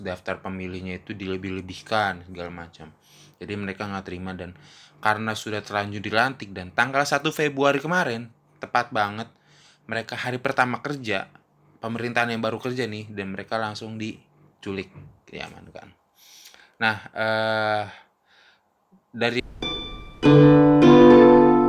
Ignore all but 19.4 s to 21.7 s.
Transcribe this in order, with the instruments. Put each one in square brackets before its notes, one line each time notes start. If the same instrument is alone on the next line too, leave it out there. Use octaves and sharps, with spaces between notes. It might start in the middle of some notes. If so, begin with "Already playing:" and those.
[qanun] D6
D3 B4 B5
B3 F4
A4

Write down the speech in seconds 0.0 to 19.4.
daftar pemilihnya itu dilebih-lebihkan segala macam. Jadi mereka nggak terima dan karena sudah terlanjur dilantik dan tanggal 1 Februari kemarin tepat banget mereka hari pertama kerja pemerintahan yang baru kerja nih dan mereka langsung diculik. Diamankan nah eh, dari